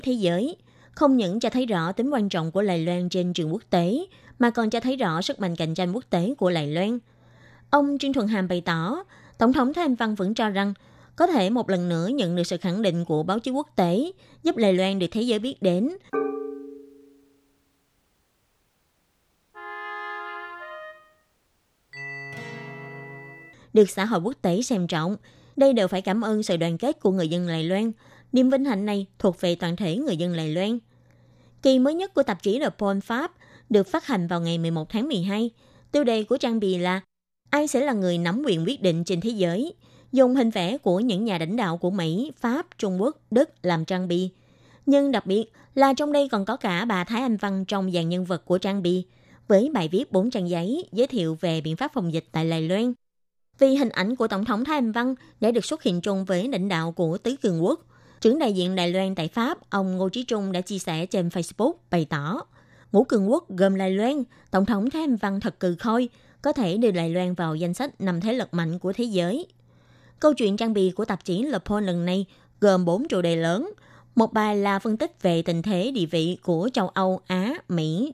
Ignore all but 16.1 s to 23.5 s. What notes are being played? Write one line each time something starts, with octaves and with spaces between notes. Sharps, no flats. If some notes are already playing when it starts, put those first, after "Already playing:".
C#4 G#4 A4
F4 G#4
D#5
C#3 B6 E7
E3 A#3